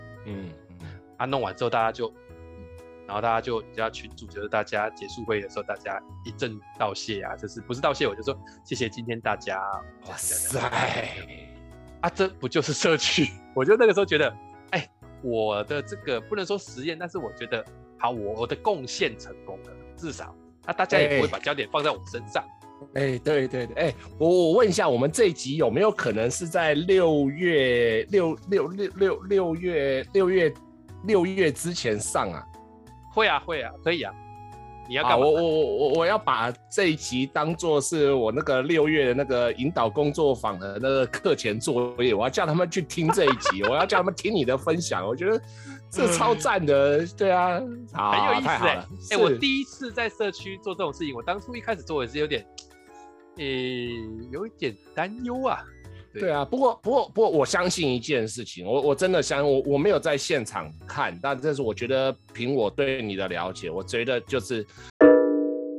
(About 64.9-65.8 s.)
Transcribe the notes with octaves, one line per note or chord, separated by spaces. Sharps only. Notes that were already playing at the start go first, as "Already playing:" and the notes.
D4 F4 G#4 A#4 B4 D#5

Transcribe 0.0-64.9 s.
嗯嗯。啊，弄完之后大家就，然后大家就比较群主，就是大家结束会议的时候，大家一阵道谢啊，就是不是道谢，我就说谢谢今天大家。哇塞。啊，这不就是社区？我就那个时候觉得，哎、欸，我的这个不能说实验，但是我觉得，好，我我的贡献成功了，至少，啊，大家也不会把焦点放在我身上。哎、欸，对对对，哎、欸，我我问一下，我们这一集有没有可能是在六月六六六六六月六月六月之前上啊？会啊，会啊，可以啊。你要干嘛？我我我我我要把这一集当做是我那个六月的那个引导工作坊的那个课前作业，我要叫他们去听这一集， 我要叫他们听你的分享。我觉得这超赞的，对啊，很有意思哎、欸。哎、欸，我第一次在社区做这种事情，我当初一开始做也是有点，有一点担忧啊。对，啊，不过不过不过，我相信一件事情，我我真的相信，我我没有在现场看，但这是我觉得凭我对你的了解，我觉得就是